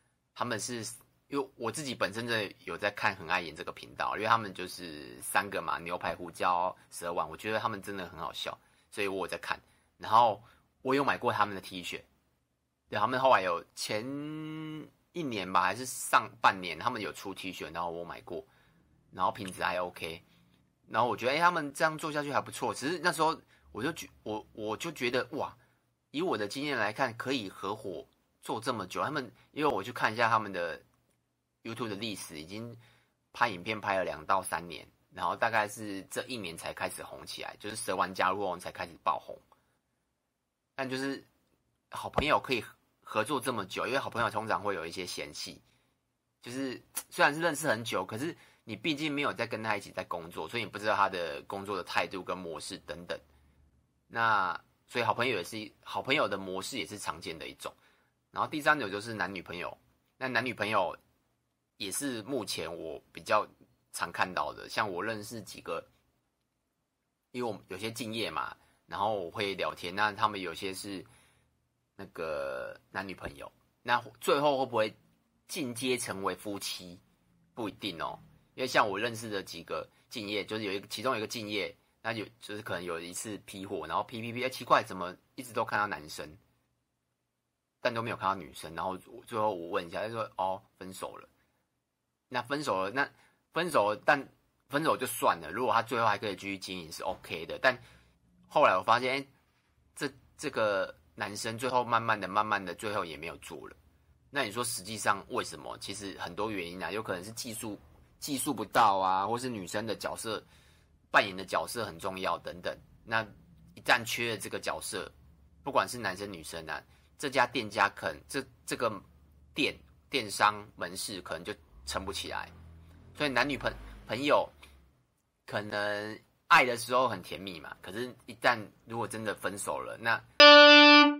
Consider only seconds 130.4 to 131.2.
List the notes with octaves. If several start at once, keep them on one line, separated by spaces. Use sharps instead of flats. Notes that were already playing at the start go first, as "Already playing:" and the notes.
Already playing: D4